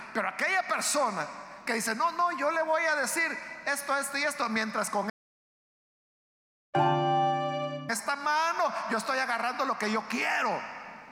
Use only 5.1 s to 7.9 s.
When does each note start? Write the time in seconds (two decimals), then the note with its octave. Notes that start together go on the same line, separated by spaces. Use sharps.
6.75 D3 C4 F4 D5 G5 A5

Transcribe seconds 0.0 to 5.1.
Pero aquella persona que dice, no, no, yo le voy a decir esto, esto y esto, mientras con